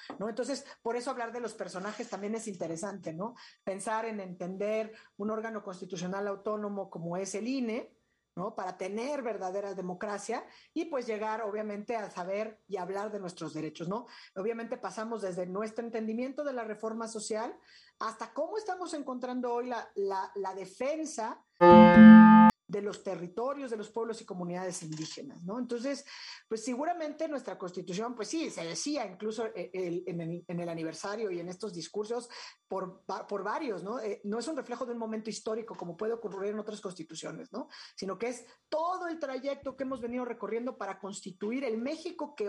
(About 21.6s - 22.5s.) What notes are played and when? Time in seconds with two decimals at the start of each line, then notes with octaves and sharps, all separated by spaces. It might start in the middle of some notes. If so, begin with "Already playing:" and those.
Already playing: F3
21.70 A3
21.94 A3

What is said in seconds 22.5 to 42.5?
de los territorios de los pueblos y comunidades indígenas, ¿no? Entonces, pues seguramente nuestra constitución, pues sí, se decía incluso eh, en, el, aniversario y en estos discursos por, por varios, ¿no? Eh, no es un reflejo de un momento histórico como puede ocurrir en otras constituciones, ¿no? Sino que es todo el trayecto que hemos venido recorriendo para constituir el México que